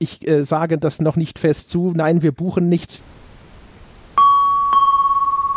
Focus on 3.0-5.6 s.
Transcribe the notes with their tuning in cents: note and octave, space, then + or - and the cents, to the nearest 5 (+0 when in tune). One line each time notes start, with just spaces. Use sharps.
C#6 +25
C#6 -5